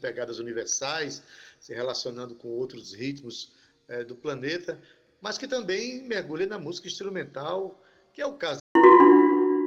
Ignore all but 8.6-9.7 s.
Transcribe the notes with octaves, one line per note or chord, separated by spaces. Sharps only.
E4
F#4
F4
D4